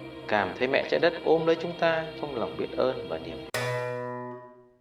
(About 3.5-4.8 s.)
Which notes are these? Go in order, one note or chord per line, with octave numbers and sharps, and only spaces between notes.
B2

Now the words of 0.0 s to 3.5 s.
cảm thấy mẹ trái đất ôm lấy chúng ta trong lòng biết ơn và niềm